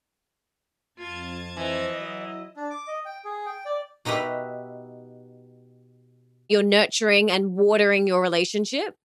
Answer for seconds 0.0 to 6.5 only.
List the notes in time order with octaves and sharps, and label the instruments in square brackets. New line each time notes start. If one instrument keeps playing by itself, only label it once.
[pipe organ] F2 A5 G#6 [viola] F4
[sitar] E3 [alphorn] C5 [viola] D#5
[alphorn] F#3
[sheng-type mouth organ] D4
D6
D#5
G5
G#4
G5
D5
[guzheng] B2 D#4 G4 B4 E5